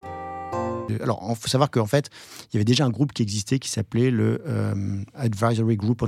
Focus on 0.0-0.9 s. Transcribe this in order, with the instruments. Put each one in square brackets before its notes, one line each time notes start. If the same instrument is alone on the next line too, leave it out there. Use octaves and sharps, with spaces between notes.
[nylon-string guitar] F2 D#3 [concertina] G4
[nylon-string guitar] F#2 A#2 A5 [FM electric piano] F4 C5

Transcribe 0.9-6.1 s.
Alors, il faut savoir qu'en fait, il y avait déjà un groupe qui existait qui s'appelait le euh, Advisory Group on